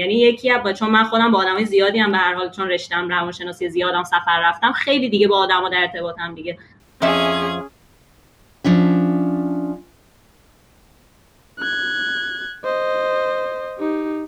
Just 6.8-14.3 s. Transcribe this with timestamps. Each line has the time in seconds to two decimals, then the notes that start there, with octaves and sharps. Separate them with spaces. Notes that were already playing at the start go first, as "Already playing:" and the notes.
7.02 F2 F3 C#4 G#4 E5 G#6
8.64 F3 C#4 D4 E5
11.59 F#6 G#6
12.64 C5 D#5
13.78 D#4 G4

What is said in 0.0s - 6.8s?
یعنی یکی با چون من خودم با آدمای زیادی هم به هر حال چون رشتم روانشناسی زیادم سفر رفتم خیلی دیگه با آدما در ارتباطم دیگه.